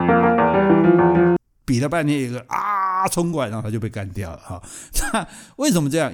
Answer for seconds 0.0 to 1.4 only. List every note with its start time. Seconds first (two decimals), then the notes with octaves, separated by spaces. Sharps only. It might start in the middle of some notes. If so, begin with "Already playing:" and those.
Already playing: F2
0.08 A#3
0.23 A#3
0.38 E2
0.54 G3
0.70 E3
0.84 F3
0.99 E2
1.15 F3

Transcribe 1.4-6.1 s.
比了半天，一个啊冲过来，然后他就被干掉了哈。那为什么这样？